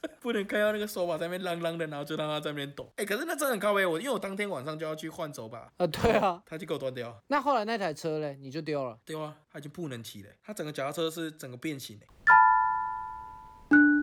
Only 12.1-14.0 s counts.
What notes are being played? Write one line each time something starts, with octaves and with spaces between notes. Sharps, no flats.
A5 B5 F6 A6
D4 F#6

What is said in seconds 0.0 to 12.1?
不能看到那个手把在那边啷啷的，然后就让它在那边抖。哎、可是那真的很靠背，我因为我当天晚上就要去换手把，啊， 对啊，它就给我断掉。那后来那台车嘞，你就丢了。丢啊，它已经不能骑了，它整个脚踏车是整个变形的。